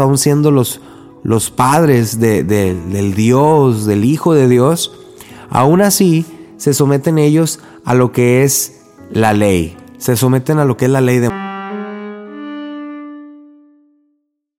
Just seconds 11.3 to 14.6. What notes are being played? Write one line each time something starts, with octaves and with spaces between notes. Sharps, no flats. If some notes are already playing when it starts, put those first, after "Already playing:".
Already playing: G3
G#3
D4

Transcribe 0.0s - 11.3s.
aún siendo los, los padres del Dios, del Hijo de Dios, aún así se someten ellos a lo que es la ley. Se someten a lo que es la ley de